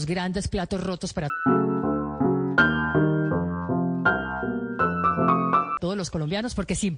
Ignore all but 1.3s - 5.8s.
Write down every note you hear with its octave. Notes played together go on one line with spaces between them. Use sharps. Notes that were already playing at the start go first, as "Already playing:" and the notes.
Already playing: E6 F#6
C#3 F#3 A3
D2
C#3 F#3
D#2 F6 G6
D#3 G3
F2
C3 F3
C2 F6 G6
B2 G3 A#3
F2 E6 F#6
D6 E6
C3 F3 A3
C#6 D#6
D6 E6